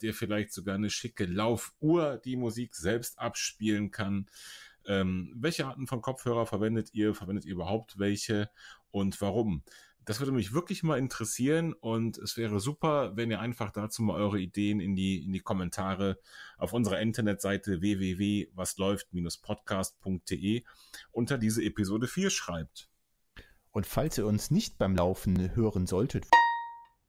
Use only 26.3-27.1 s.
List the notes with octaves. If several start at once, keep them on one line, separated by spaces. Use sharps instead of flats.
A#5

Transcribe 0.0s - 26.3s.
ihr vielleicht sogar eine schicke Laufuhr, die Musik selbst abspielen kann? Ähm, welche Arten von Kopfhörer verwendet ihr? Verwendet ihr überhaupt welche? Und warum? Das würde mich wirklich mal interessieren und es wäre super, wenn ihr einfach dazu mal eure Ideen in die, in die Kommentare auf unserer Internetseite www.wasläuft-podcast.de unter diese Episode 4 schreibt. Und falls ihr uns nicht beim Laufen hören solltet,